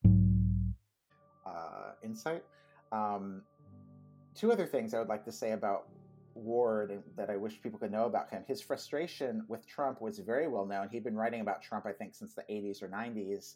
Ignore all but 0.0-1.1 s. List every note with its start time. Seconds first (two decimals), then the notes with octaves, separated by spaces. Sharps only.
0.04 B1 G#2 F#3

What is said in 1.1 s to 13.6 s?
uh, insight. Um, two other things I would like to say about Ward that I wish people could know about him. His frustration with Trump was very well known. He'd been writing about Trump, I think, since the 80s or 90s.